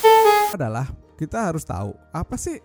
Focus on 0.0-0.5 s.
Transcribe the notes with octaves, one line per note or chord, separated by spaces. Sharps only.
A4
G#4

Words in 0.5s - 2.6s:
adalah kita harus tahu apa sih